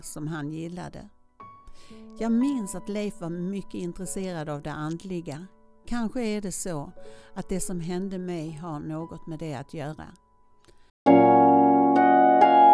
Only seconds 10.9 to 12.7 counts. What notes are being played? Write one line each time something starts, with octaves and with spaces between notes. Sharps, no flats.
A#2 F#3 C#4 C#5 F5
D#5 F#5
F5 G#5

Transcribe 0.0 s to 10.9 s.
som han gillade. Jag minns att Leif var mycket intresserad av det andliga. Kanske är det så att det som hände mig har något med det att göra.